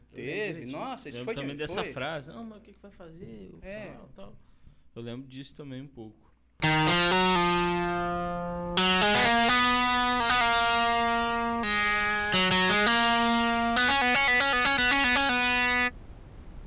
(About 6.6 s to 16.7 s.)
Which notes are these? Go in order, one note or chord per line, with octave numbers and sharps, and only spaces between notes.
D#3
F3
F#3
F3
F#3
G#3
B3
A#3
B3
A#3
B3
A#3
G#3
F#3
F#3
G#3
A#3
B3
C#4
B3
C#4
B3
C#4
B3
C#4
B3
C#4
B3
C#4
B3